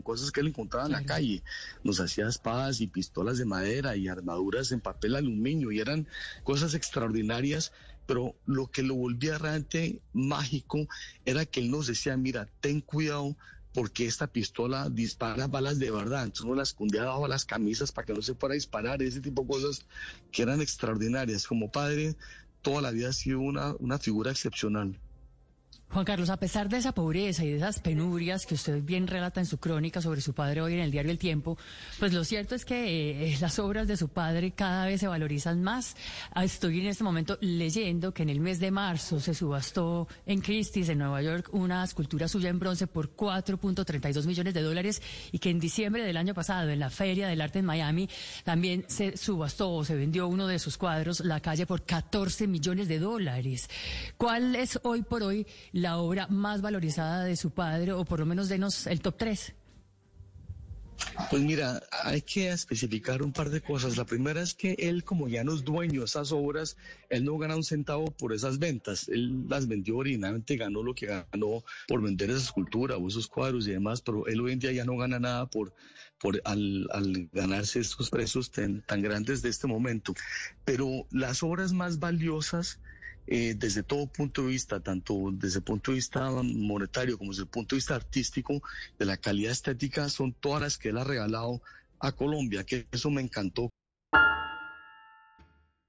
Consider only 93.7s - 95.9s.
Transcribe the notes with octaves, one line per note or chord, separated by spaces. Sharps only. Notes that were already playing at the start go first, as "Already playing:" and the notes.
A5 E6 F6 G#6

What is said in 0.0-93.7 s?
cosas que él encontraba en la calle. Nos hacía espadas y pistolas de madera y armaduras en papel aluminio y eran cosas extraordinarias pero lo que lo volvía realmente mágico era que él nos decía, mira, ten cuidado porque esta pistola dispara balas de verdad, entonces uno la escondía debajo de las camisas para que no se pueda disparar, ese tipo de cosas que eran extraordinarias. Como padre, toda la vida ha sido una, una figura excepcional. Juan Carlos, a pesar de esa pobreza y de esas penurias que usted bien relata en su crónica sobre su padre hoy en el diario El Tiempo, pues lo cierto es que eh, las obras de su padre cada vez se valorizan más. Ah, estoy en este momento leyendo que en el mes de marzo se subastó en Christie's, en Nueva York, una escultura suya en bronce por 4.32 millones de dólares y que en diciembre del año pasado, en la Feria del Arte en Miami, también se subastó o se vendió uno de sus cuadros, La calle, por 14 millones de dólares. ¿Cuál es hoy por hoy la obra más valorizada de su padre, o por lo menos denos el top 3? Pues mira, hay que especificar un par de cosas. La primera es que él, como ya no es dueño de esas obras, él no gana un centavo por esas ventas. Él las vendió originalmente, ganó lo que ganó por vender esa escultura o esos cuadros y demás, pero él hoy en día ya no gana nada por, por al, ganarse estos precios tan grandes de este momento. Pero las obras más valiosas eh, desde todo punto de vista, tanto desde el punto de vista monetario como desde el punto de vista artístico, de la calidad estética, son todas las que él ha regalado a Colombia, que eso me encantó